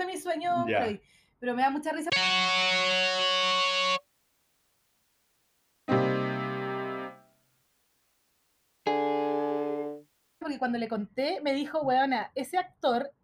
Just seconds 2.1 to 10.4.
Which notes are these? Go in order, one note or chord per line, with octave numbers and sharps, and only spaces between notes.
C#5 F#5
C3 G3 A#3 C4 D#4
D3 G#4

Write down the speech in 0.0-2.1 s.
de mi sueño. Ya. Pero me da mucha risa